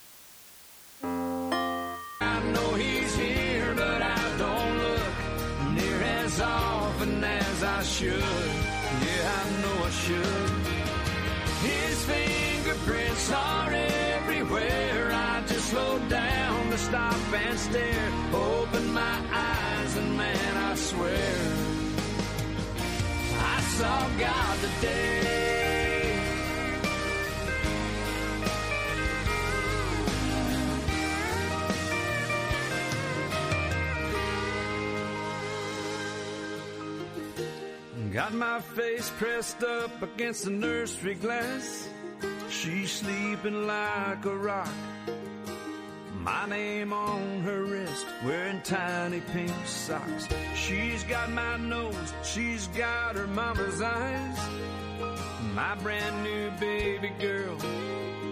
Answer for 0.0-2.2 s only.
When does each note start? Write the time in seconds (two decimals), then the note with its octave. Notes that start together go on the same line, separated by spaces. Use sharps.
1.03 F2 C4
1.52 F4 D6 A#6 G7